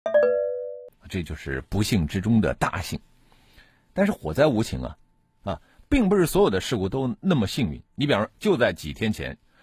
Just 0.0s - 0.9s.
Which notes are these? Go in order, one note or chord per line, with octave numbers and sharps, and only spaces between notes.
E5
D5
B4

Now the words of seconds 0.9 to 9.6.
这就是不幸之中的大幸。但是火灾无情啊，啊，并不是所有的事故都那么幸运。你比方说，就在几天前，